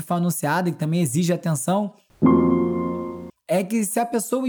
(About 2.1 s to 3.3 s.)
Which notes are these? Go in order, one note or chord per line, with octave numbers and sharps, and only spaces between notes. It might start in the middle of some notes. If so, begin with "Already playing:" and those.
F2 F3 A#3 F#4 C6